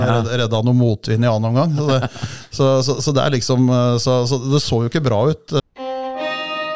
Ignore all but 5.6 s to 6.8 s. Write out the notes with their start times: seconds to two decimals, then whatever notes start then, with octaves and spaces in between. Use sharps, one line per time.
5.76 C4
6.18 D#4 D#5